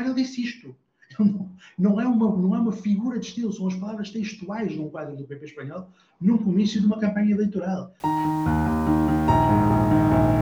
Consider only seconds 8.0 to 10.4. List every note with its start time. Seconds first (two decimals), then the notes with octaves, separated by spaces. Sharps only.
8.04 D#3 A#5
8.25 D#3
8.46 D#2
8.66 D#2
8.86 D#3
9.08 D#3
9.28 A#1 A#5
9.49 G#2
9.70 A#1
9.91 D#3
10.12 A#1